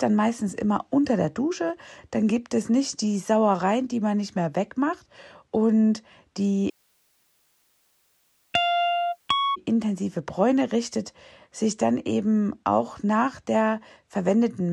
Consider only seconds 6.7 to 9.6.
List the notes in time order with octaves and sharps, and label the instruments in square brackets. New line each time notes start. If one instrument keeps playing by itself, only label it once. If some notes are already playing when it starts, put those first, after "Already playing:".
[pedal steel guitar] F5
C#6